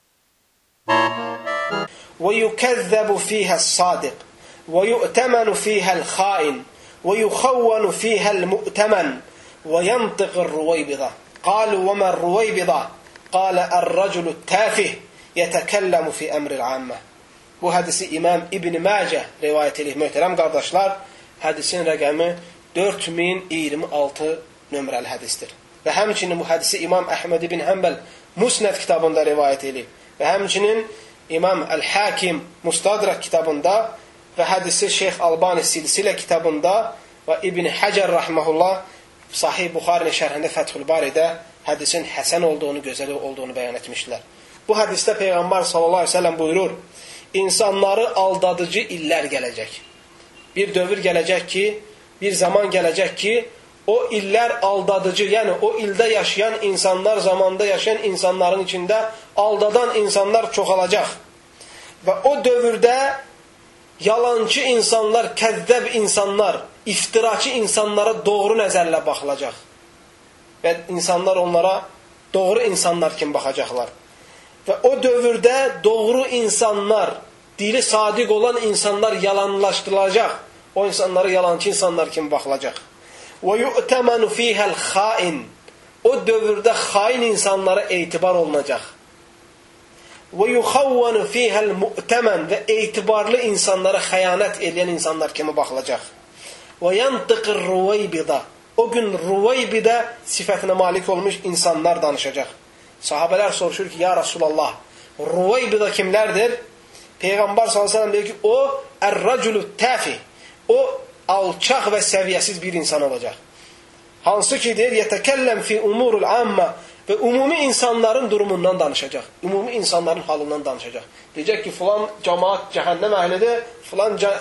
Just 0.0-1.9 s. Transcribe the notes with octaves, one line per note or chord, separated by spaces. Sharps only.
A#2 E4 C#5 A5 A#5 C6
A#3
D5 E5
E3 G3 G#4 F6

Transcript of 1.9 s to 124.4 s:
ويكذب فيها الصادق ويؤتمن فيها الخائن ويخون فيها المؤتمن وينطق الرويبضة قالوا وما الرويبضة قال الرجل التافه yetekellemu fi emril amme. Bu hadisi İmam İbn Mace rivayet edir. Möhtərəm qardaşlar, hədisin rəqəmi 4026 nömrəli hədisdir. Və həmçinin bu hədisi İmam Əhməd ibn Həmbəl Musnəd kitabında rivayet edib. Və həmçinin İmam Əl-Hakim Mustadrak kitabında və hədisi Şeyx Albani silsilə kitabında və İbn Həcər rahmehullah Sahih Buxarinin şərhində Fəthül Baridə hədisin həsən olduğunu, gözəl olduğunu bəyan etmişdilər. Bu hədisdə Peyğəmbər sallallahu əleyhi və səlləm buyurur: "İnsanları aldadıcı illər gələcək. Bir dövr gələcək ki, bir zaman gələcək ki, o illər aldadıcı, yəni o ildə yaşayan insanlar, zamanda yaşayan insanların içində aldadan insanlar çoxalacaq. Və o dövrdə yalancı insanlar, kəzzəb insanlar, iftiraçı insanlara doğru nəzərlə baxılacaq. Və insanlar onlara doğru insanlar kimi baxacaqlar. Və o dövrdə doğru insanlar, dili sadiq olan insanlar yalanlaşdırılacaq. O insanlara yalancı insanlar kimi baxılacaq. Və yu'təmənu fihəl xain. O dövrdə xain insanlara etibar olunacaq. Və yuxavvanu fihəl mu'təmən və etibarlı insanlara xəyanət edən insanlar kimi baxılacaq. Və yantiqir ruvaybida. O gün ruvaybidə sifətinə malik olmuş insanlar danışacaq. Sahabələr soruşur ki, ya Rasulallah, ruvaybida kimlərdir? Peyğəmbər s.ə.v deyir ki, o ər-raculu təfi. O alçaq və səviyyəsiz bir insan olacaq. Hansı ki, deyir, yətəkəlləm fi umurul amma və ümumi insanların durumundan danışacaq. Ümumi insanların halından danışacaq. Deyəcək ki, filan cəmaat cəhənnəm əhlidir, filan